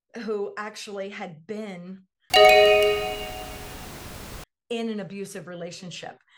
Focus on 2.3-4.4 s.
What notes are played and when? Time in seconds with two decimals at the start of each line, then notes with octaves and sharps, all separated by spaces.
2.34 G#4 D#5 F#5 F7
2.45 C#7
2.49 D#7
2.66 F7
2.83 F7